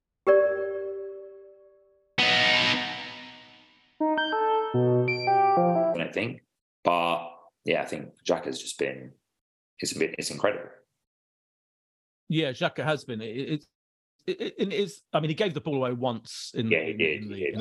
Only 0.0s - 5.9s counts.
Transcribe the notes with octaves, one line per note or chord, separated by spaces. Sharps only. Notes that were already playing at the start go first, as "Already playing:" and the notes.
G4 A#4 D5
B3 D#4
D#4
G6
A4
B2
D7
G4
F3
E4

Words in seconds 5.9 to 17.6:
I don't think, but yeah, I think Jack has just been it's been it's incredible. Yeah, Xhaka has been. It, it, it, it is. I mean, he gave the ball away once. In, yeah, he did. In the, he did.